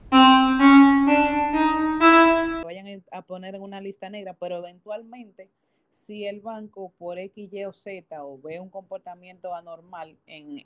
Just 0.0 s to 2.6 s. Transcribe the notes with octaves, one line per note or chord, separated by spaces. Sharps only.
C4
C#4
D4
D#4
E4